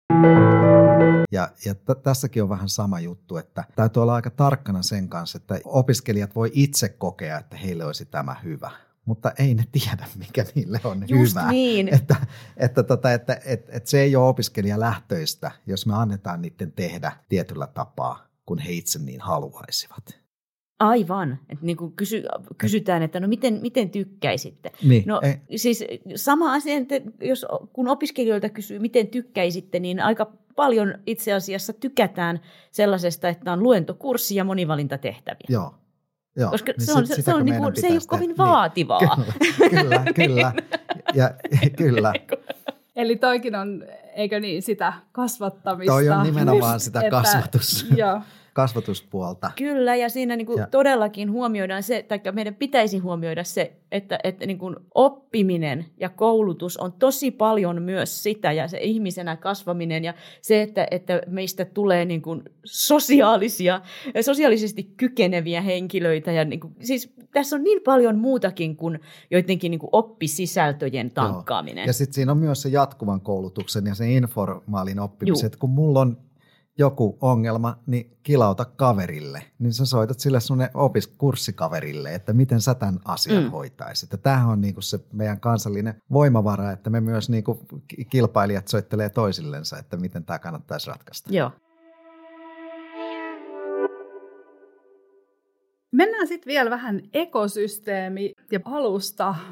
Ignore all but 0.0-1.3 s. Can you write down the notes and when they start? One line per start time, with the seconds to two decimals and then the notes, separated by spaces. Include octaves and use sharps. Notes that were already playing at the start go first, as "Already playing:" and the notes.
0.10 E3
0.24 B4
0.36 A2
0.62 E3 D5
0.87 E3
1.00 B4